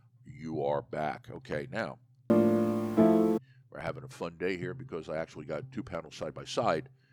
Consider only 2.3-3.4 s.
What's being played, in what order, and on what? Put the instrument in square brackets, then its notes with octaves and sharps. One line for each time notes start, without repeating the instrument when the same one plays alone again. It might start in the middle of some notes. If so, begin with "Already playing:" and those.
Already playing: [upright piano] A2 F3 A#3 D4 F4
F3 A3 E4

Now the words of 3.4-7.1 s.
we're having a fun day here because I actually got two panels side by side